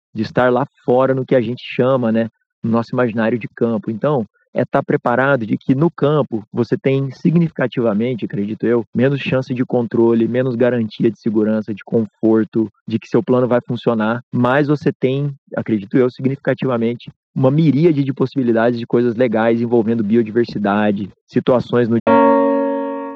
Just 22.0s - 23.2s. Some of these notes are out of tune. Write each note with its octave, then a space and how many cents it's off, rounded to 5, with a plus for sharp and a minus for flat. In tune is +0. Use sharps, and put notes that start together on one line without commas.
A#3 -15 C#4 +0